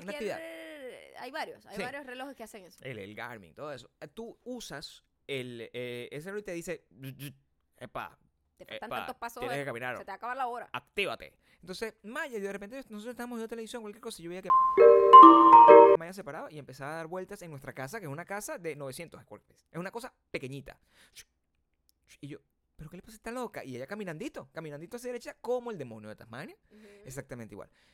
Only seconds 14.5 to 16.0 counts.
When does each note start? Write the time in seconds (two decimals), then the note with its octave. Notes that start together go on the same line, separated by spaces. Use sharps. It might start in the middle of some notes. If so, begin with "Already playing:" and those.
Already playing: C6
14.78 G4 A#4 D5
15.13 C6
15.23 E4 D6
15.53 A#5
15.68 G4 A#4 D5